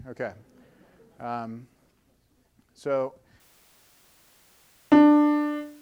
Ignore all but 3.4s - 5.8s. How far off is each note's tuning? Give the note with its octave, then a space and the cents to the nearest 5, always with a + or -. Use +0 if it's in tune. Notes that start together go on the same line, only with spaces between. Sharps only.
D4 +15